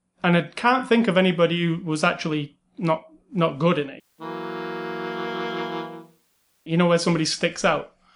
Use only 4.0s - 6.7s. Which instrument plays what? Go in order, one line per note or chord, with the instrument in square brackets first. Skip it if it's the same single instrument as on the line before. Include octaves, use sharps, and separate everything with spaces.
[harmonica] E3 F#3 A#3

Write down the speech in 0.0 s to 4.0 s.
and I can't think of anybody who was actually not not good in it.